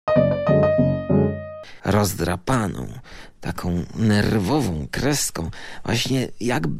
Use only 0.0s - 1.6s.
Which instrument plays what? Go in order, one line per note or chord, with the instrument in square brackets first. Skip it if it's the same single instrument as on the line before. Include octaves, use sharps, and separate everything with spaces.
[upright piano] D#5
[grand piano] F#1 [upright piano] D5
[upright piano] D5
[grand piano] F#2 D3 G#3 [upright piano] D#5
[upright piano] D#5
[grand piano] F#1
F#2 D3 G#3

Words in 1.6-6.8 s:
rozdrapaną, taką nerwową kreską, właśnie jak